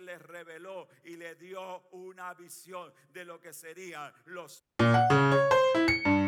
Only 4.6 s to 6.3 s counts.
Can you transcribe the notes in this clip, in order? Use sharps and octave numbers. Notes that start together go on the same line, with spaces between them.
A#2
F#5
C#3
C#5
C5
E4
C#7
G2